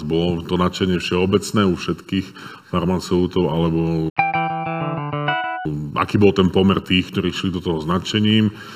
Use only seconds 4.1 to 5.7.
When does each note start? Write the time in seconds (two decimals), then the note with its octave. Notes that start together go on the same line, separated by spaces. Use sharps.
4.18 E3 G5
4.34 E3 G5
4.50 E3
4.66 E3
4.81 D3
4.97 D3
5.13 D3
5.28 E4 F#5
5.44 E4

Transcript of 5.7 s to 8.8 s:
aký bol ten pomer tých, ktorí šli do toho značením,